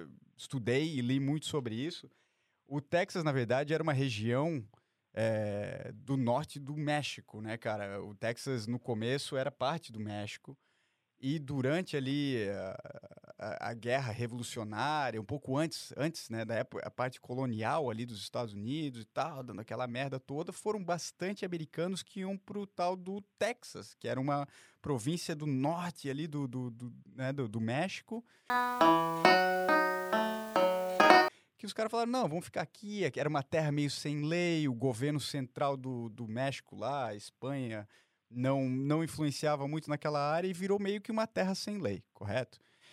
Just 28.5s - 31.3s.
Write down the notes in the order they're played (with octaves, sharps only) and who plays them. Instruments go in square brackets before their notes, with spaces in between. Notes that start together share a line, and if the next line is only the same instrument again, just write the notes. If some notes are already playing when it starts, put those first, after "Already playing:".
Already playing: [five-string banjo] B3
E3
F#3 F#4
D#4
A3
F#3
D#3 G#4
F#4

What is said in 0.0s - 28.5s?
estudei e li muito sobre isso. O Texas, na verdade, era uma região é, do norte do México, né, cara? O Texas, no começo, era parte do México. E durante ali a, a, a, guerra revolucionária, um pouco antes, antes né, da época, a parte colonial ali dos Estados Unidos e tal, dando aquela merda toda, foram bastante americanos que iam pro tal do Texas, que era uma província do norte ali do, do, do, né, do, do México,